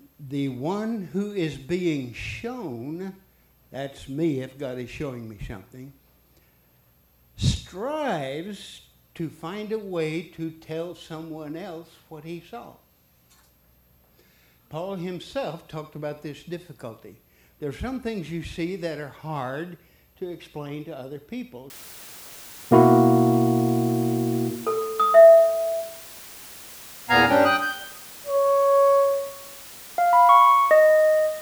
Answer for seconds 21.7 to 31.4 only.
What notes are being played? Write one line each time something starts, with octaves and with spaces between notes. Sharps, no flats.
B2 A#3 E4 F#4
A4
D#6
E5
E2 A#2 B3 F5 G#5 A#5
G2 G3 C#4 D4 G5
G5 D#6 F#6
G6
C#5
F5
B5
C#6
D#5